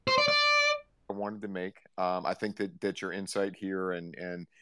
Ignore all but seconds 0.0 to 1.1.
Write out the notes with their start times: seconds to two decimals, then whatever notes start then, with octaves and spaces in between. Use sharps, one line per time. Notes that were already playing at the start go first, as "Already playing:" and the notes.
0.08 C5
0.18 D5
0.28 D5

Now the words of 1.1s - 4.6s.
wanted to make. Um, I think that that your insight here and and